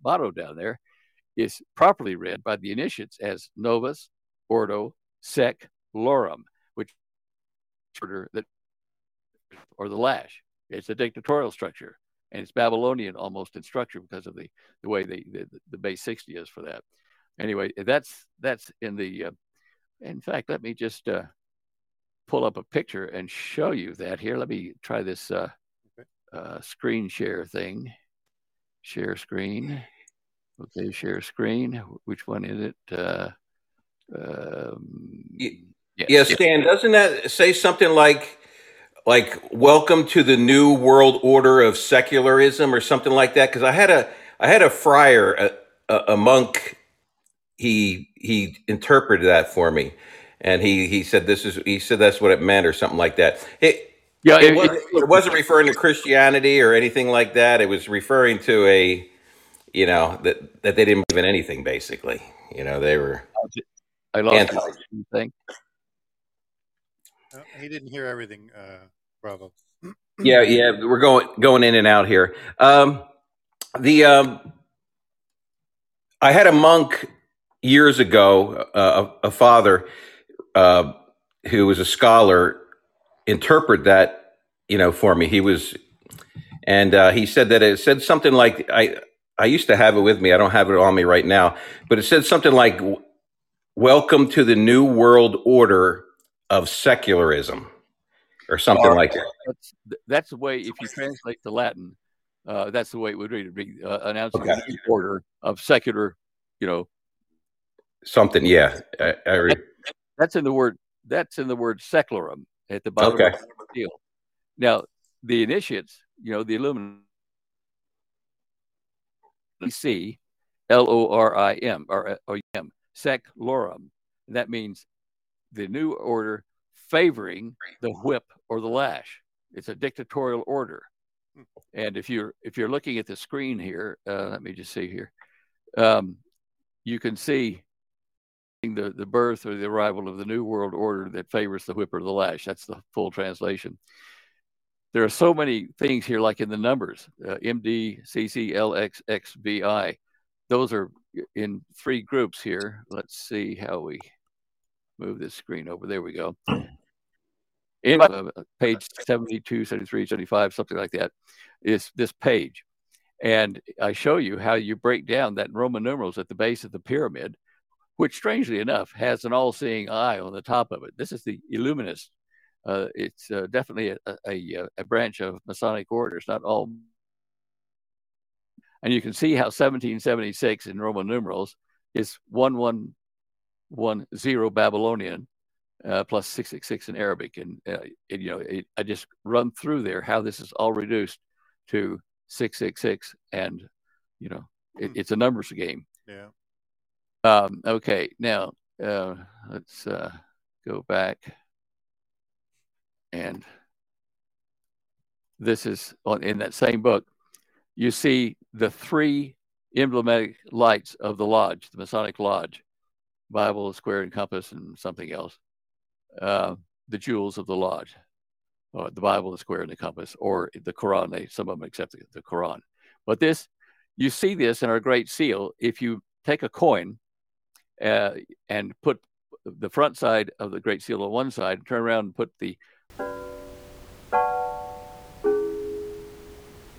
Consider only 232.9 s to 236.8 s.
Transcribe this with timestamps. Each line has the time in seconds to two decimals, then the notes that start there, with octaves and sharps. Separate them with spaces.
232.99 C#4 F#4 B4 D5
234.13 B4 D5 F#5 A5 C#6
235.24 C#4 E4 G#4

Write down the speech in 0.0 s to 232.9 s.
motto down there, is properly read by the initiates as Novus Ordo Sec Lorum, which order that or the lash. It's a dictatorial structure, and it's Babylonian almost in structure because of the the way the the, the base sixty is for that. Anyway, that's that's in the. Uh, in fact, let me just uh, pull up a picture and show you that here. Let me try this uh, uh, screen share thing. Share screen. Okay, share screen. Which one is it? Uh, um, yes, yeah, Stan, doesn't that say something like like welcome to the new world order of secularism or something like that? Because I had a I had a friar, a, a, a monk. He he interpreted that for me, and he he said this is he said that's what it meant or something like that. It, yeah, it, it, was, it wasn't referring to Christianity or anything like that. It was referring to a you know that that they didn't believe in anything basically. You know they were. I lost anything. No, he didn't hear everything, uh, Bravo. yeah, yeah, we're going going in and out here. Um, the um, I had a monk years ago, uh, a, a, father uh, who was a scholar, interpret that you know for me. He was, and uh, he said that it said something like I. I used to have it with me. I don't have it on me right now, but it said something like "Welcome to the new world order of secularism or something or, like that. That's, that's, the way, if you translate the Latin, uh, that's the way it would read. Be uh, announcing okay. the order of secular, you know, something. Yeah, I, I re- that's in the word. That's in the word secularum at the bottom okay. of the deal. Now, the initiates, you know, the Illuminati, C L O R I M or O M seclorum. That means the new order favoring the whip or the lash. It's a dictatorial order. Hmm. And if you're if you're looking at the screen here, uh, let me just see here, um, you can see the the birth or the arrival of the new world order that favors the whip or the lash. That's the full translation. There are so many things here, like in the numbers, uh, MD, CC, LX, XVI. Those are in three groups here. Let's see how we move this screen over. There we go. In uh, page 72, 73, 75, something like that, is this page. And I show you how you break down that Roman numerals at the base of the pyramid, which strangely enough has an all seeing eye on the top of it. This is the Illuminist. Uh, it's uh, definitely a, a, a, branch of Masonic orders, not all. And you can see how 1776 in Roman numerals is 1110 Babylonian uh, plus 666 in Arabic. And, uh, you know, it, I just run through there how this is all reduced to 666. And, you know, it, hmm. it's a numbers game. Yeah. Um, okay. Now, uh, let's uh, go back. And this is on in that same book. You see the three emblematic lights of the lodge, the Masonic Lodge Bible, square, and compass, and something else uh, the jewels of the lodge, or the Bible, the square, and the compass, or the Quran. They some of them accept the, the Quran, but this you see this in our Great Seal. If you take a coin uh, and put the front side of the Great Seal on one side, turn around and put the